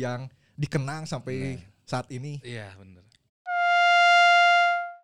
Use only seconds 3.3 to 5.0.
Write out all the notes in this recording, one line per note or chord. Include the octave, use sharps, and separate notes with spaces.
F5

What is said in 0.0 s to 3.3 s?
yang dikenang sampai saat ini? Iya, bener.